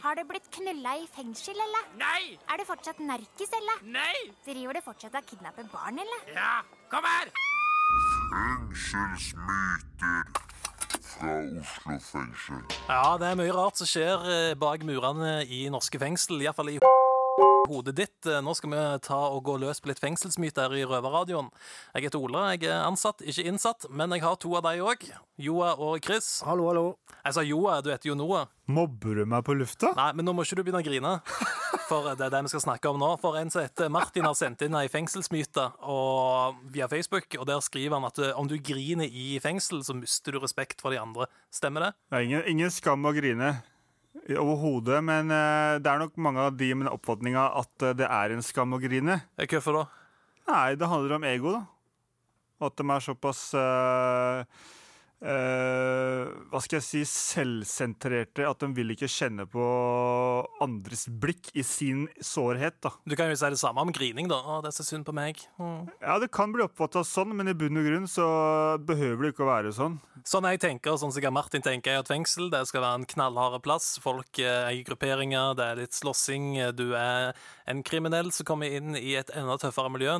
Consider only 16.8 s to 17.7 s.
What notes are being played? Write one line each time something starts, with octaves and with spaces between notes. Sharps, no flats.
C5 G5 C6
G4 C#5 G#5 C6